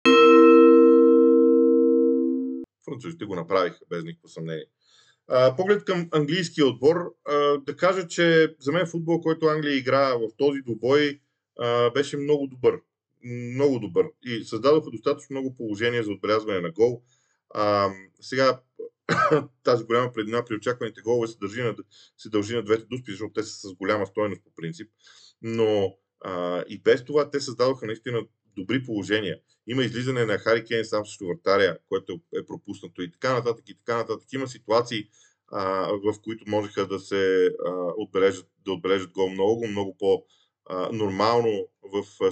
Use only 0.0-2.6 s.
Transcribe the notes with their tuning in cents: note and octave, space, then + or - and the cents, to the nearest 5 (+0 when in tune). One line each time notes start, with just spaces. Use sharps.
C4 +0 E4 +0 A#4 +5